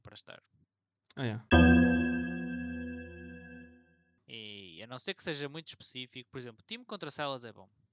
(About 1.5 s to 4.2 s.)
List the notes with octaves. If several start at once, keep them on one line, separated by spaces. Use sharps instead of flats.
E2 F3 B3 G6 G#6 E7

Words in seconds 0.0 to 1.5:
para estar. Ah, é.